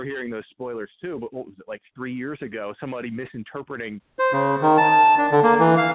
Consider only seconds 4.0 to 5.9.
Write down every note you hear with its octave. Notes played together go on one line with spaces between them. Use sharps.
C5
C#3
D#3
A5
D4
D3
A#3
E3
F5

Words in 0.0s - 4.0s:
hearing those spoilers too. But what was it like three years ago? Somebody misinterpreting